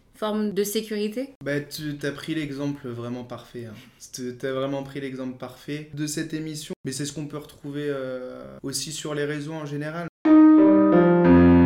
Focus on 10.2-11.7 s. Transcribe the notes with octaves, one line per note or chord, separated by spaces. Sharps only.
D#4
G3
F3
F2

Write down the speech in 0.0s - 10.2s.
forme de sécurité Bah, tu as pris l'exemple vraiment parfait. Hein. Tu as vraiment pris l'exemple parfait de cette émission. Mais c'est ce qu'on peut retrouver euh, aussi sur les réseaux en général.